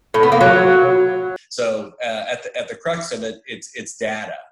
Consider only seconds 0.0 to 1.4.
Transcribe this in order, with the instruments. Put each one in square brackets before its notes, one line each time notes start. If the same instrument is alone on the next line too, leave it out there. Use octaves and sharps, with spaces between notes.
[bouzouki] A2
B3
A#3
F#3